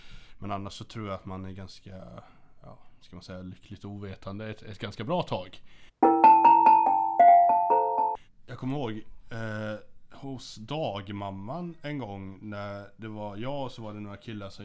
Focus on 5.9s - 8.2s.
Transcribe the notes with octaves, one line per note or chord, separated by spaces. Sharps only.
E4 A#4 G5
A5
A#5
A5
G5
F5
G5
A5
F4 A4 C5 A#5
A5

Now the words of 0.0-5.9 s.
men annars så tror jag att man är ganska, ja, ska man säga lyckligt ovetande ett, ett ganska bra tag.